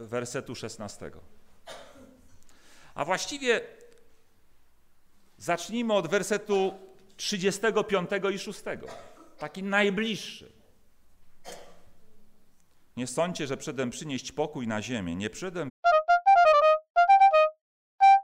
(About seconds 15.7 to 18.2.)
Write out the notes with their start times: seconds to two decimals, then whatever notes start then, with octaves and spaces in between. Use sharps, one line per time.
15.86 F5
15.92 D#5
16.09 F5
16.27 G5
16.36 F5
16.45 D#5
16.53 D5
16.62 D#5
16.97 F5
17.09 G5
17.21 G5
17.33 D#5
18.02 G5